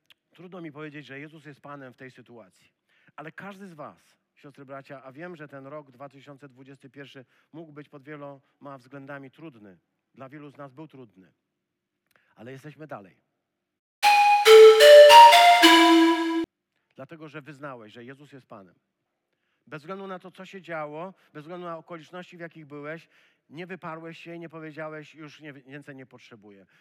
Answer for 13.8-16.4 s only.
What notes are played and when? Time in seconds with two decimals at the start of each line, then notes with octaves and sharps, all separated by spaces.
14.03 G#5
14.46 A4
14.80 D5
15.09 A#5
15.32 F5
15.63 E4